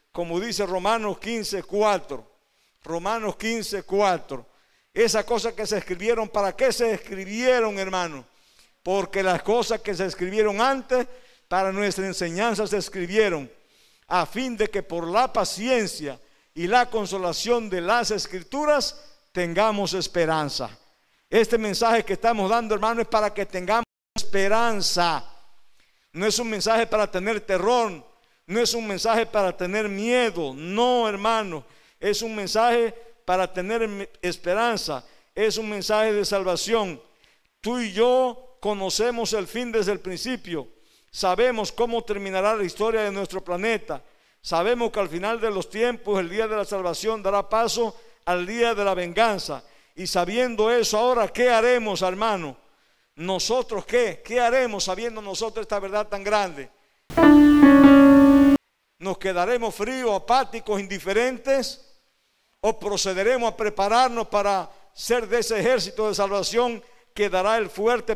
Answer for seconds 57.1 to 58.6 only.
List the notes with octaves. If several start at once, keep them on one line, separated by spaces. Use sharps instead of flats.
E4
D4
C#4
C#4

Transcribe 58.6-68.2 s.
¿Nos quedaremos fríos, apáticos, indiferentes? ¿O procederemos a prepararnos para ser de ese ejército de salvación que dará el fuerte